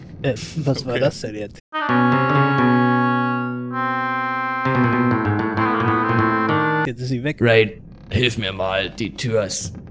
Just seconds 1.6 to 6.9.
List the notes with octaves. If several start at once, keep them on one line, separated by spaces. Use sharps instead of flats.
D#4
D4
B2 C#4
C3
D3
C#3
B2
C4
C3
B2
A#2
B2
A2
G#2
A2
A2 C4
B3
A#3
A#2
A2 B3
C4
A#2
A2
D#3 D4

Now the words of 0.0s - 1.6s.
Äh, was war das denn jetzt?